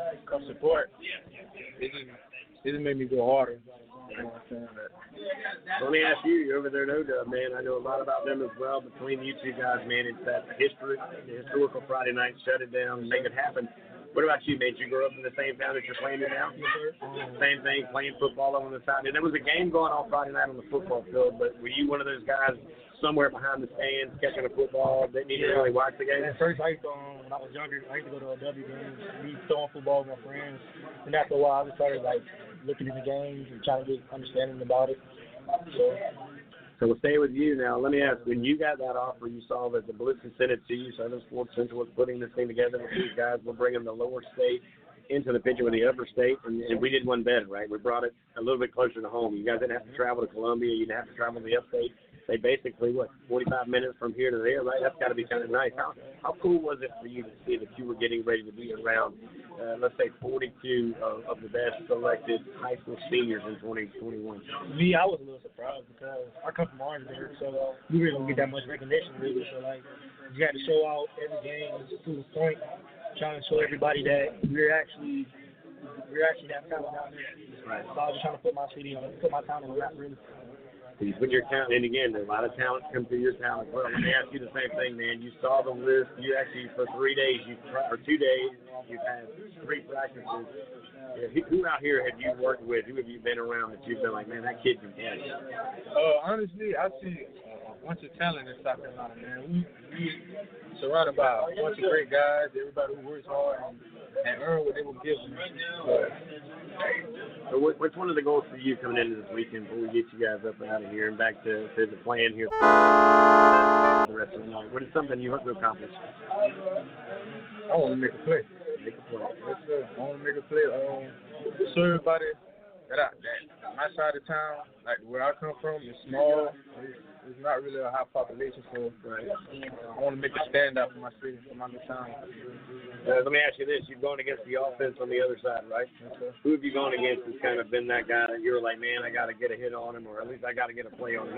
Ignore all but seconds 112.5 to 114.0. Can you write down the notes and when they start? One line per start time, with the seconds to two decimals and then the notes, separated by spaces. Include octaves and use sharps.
112.51 A4
112.60 A3 D4 F4 G#4 B4
113.52 C5
113.83 D5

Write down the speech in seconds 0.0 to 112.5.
come support, it just, it just made me go harder. Let me ask you, you're over there at OW, man. I know a lot about them as well. Between you two guys, man, it's that history, the historical Friday night, shut it down, make it happen. What about you, man? Did you grow up in the same town that you're playing in now? Same thing, playing football on the side. And there was a game going on Friday night on the football field, but were you one of those guys somewhere behind the stands catching a football that didn't even really watch the game? At first, I used to, um, when I was younger, I used to go to a W games, be throwing football with my friends. And after a while, I just started like looking at the games and trying to get understanding about it. So So we'll stay with you now. Let me ask, when you got that offer, you saw that the Blitzen sent it to you. Southern Sports Central was putting this thing together with these guys. We're bringing the lower state into the picture with the upper state, and, and we did one better, right? We brought it a little bit closer to home. You guys didn't have to travel to Columbia. You didn't have to travel to the upstate. They basically what 45 minutes from here to there, right? That's got to be kind of nice. How how cool was it for you to see that you were getting ready to be around, uh, let's say 42 of, of the best selected high school seniors in 2021? me, I was a little surprised because I come from Orangeburg, so we really don't get that much recognition really. So like, you got to show out every game to the point, trying to show everybody that we're actually we're actually that talent down there. Right. So I was just trying to put my city on, put my town on the map really. So you put your talent, and again, a lot of talent come through your talent. Well, let me ask you the same thing, man. You saw the list. You actually, for three days, you or two days, you've had three practices. Yeah, who- out here have you worked with? Who have you been around that you've been like, man, that kid can play? Uh, honestly, I see a bunch of talent in South Carolina, man. We, we surrounded by a bunch of great guys, everybody who works hard and, and earn what they were given. So what, what's one of the goals for you coming into this weekend before we get you guys up and out of here and back to, to the plan here